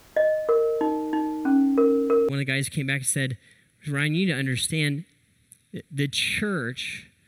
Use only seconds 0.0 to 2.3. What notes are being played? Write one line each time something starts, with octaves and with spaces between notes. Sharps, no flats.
D#5
A#4
D#4
D#4
C#4
A#4
A#4